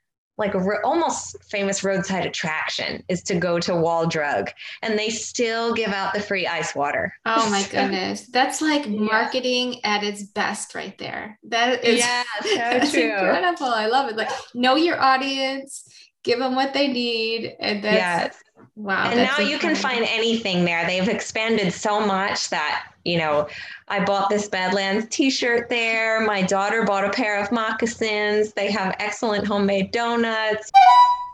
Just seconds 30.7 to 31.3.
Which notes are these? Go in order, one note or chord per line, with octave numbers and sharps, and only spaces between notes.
G5
F#5
B5